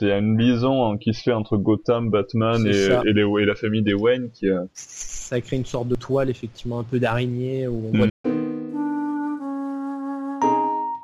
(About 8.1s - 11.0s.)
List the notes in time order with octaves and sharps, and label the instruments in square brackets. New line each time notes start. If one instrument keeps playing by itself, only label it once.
[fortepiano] D#3 B3 C4
[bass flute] D4
C#4
[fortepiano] C4 D#4 G#4 [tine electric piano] A#5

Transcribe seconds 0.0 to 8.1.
Il y a une liaison hein, qui se fait entre Gotham, Batman et, et, les, et, la famille des Wayne qui. Euh... Ça crée une sorte de toile effectivement un peu d'araignée où on voit mm.